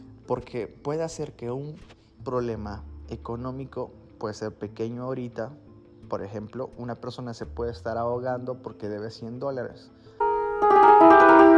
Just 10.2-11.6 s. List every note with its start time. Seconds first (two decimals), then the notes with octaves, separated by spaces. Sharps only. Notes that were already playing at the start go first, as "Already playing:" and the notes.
Already playing: G#4 A#4
10.62 G#4
10.70 G4
10.76 G#4
10.83 A#4
10.88 G#4
11.00 E4
11.10 G4
11.20 B4
11.29 A#4
11.39 G4